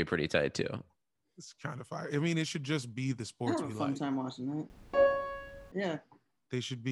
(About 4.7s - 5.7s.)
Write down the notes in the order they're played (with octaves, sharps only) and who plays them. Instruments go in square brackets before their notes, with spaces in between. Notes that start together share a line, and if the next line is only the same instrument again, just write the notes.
[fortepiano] C#5